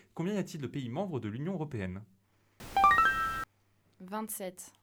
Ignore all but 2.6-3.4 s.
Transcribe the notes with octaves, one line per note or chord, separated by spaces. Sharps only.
G5
D6
A#6
E6
G6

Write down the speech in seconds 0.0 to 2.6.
Combien y a-t-il de pays membres de l'Union européenne?